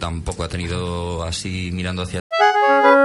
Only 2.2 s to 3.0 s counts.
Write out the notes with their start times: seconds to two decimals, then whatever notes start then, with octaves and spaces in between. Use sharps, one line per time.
2.32 E5
2.40 G#4 F#5
2.54 G#4
2.62 C#5
2.68 C#4
2.83 C#4 B4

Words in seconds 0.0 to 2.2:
tampoco ha tenido así mirando hacia